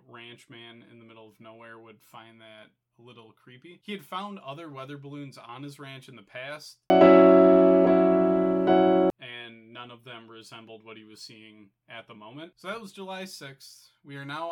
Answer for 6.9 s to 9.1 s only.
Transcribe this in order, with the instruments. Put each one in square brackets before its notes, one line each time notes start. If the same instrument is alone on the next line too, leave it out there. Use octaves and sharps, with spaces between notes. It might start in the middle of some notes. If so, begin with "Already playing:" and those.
Already playing: [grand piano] F#3 C#4 E4 D5 E5 F#5
F#3 C#4 E4 E5
F#3 C#4 E4
F#3 C#4 E4 F#5